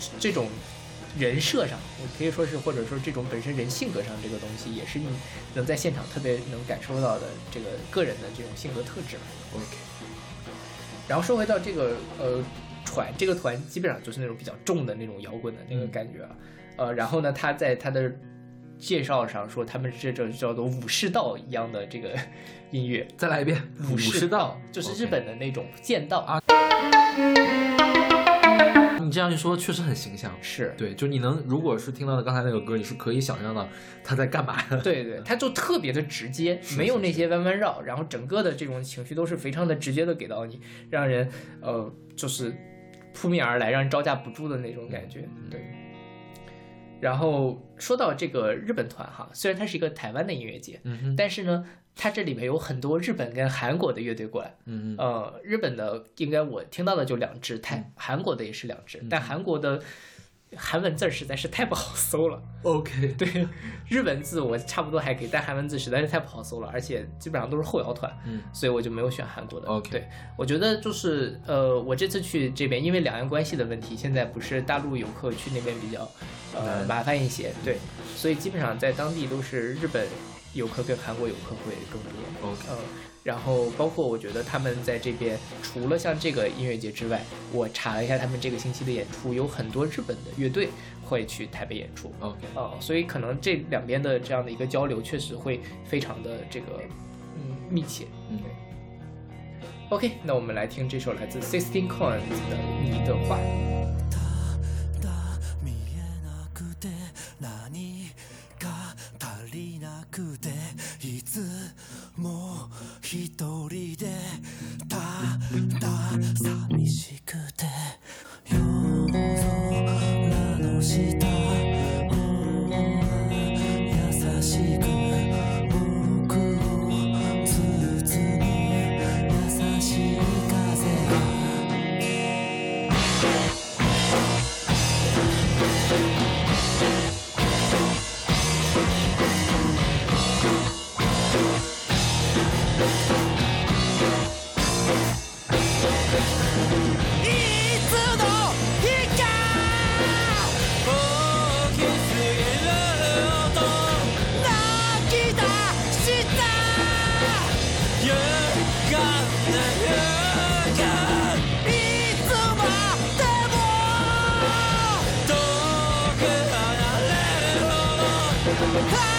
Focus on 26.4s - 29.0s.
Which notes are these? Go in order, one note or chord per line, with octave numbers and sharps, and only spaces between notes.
D#4 A#4
A4
D4
A4
C#4
A#4
C4
D#4
E4
E4
F4
A3 E4
D#4
D4